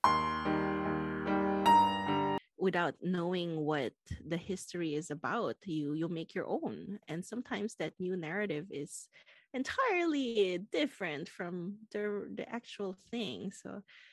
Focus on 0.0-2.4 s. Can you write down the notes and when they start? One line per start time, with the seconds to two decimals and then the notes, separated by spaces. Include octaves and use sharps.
0.04 D#2 C6
0.45 D#3 G3
0.85 D#2
1.26 D#3 G3
1.66 G2 A#5
2.06 D3 G3